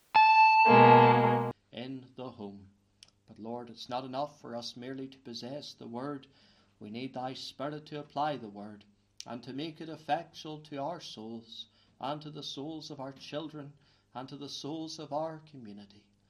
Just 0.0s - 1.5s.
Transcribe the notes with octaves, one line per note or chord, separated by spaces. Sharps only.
A5
B2 G#3 A#3